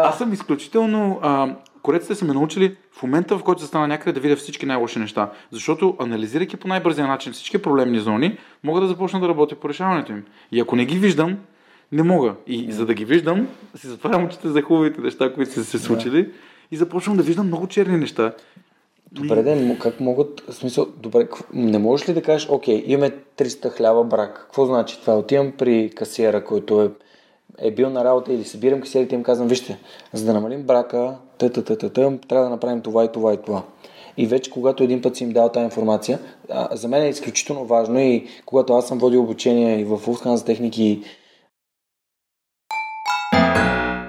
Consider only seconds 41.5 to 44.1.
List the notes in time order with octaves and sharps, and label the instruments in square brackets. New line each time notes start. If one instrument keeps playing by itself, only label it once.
[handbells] A5
G#5 B5 F6
[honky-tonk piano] F2 [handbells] B4 E5 G5
[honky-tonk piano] B1 [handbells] F#6 G#6